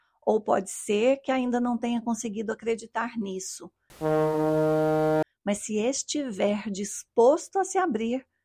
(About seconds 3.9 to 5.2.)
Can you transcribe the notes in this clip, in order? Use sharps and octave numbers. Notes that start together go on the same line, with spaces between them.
D#3
D#3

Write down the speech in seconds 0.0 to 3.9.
Ou pode ser que ainda não tenha conseguido acreditar nisso,